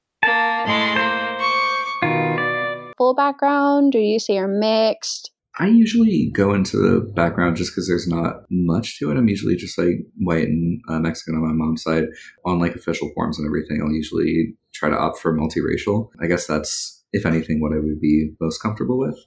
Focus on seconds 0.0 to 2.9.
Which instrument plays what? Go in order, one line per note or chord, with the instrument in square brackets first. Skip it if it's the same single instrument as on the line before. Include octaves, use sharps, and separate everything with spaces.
[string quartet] A#3 [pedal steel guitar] A5
[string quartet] A2 G#3 C6
[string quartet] A#3 [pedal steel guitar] C5
[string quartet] C#6 D6
[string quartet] B2 [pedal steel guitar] D#3 F4
[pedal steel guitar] D5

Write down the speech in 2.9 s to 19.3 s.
full background or do you say you're mixed? I usually go into the background just because there's not much to it. I'm usually just like white and uh, Mexican on my mom's side. On like official forms and everything, I'll usually try to opt for multiracial. I guess that's if anything, what I would be most comfortable with.